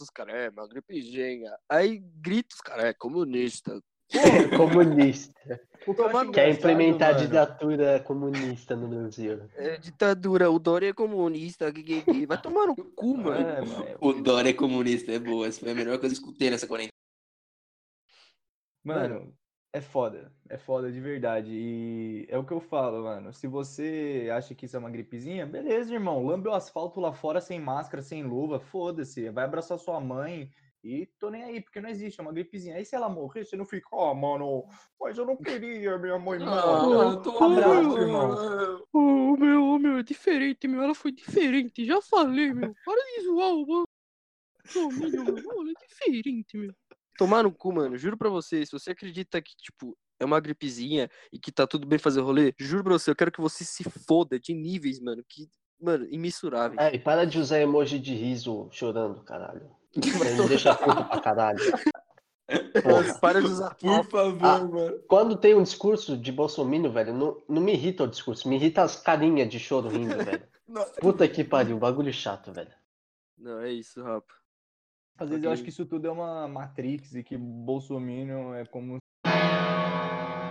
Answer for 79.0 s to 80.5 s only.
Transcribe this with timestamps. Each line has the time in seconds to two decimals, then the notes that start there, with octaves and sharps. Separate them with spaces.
79.25 F2 B2 E3